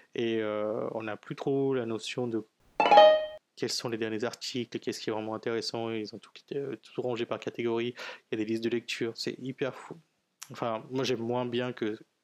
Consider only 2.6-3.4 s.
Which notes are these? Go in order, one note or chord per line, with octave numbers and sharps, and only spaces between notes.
A5
B5
G#5
D#5